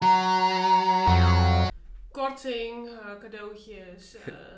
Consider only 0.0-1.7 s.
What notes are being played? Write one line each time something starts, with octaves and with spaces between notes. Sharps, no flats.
F#3 A#5
F2 F#3 F#4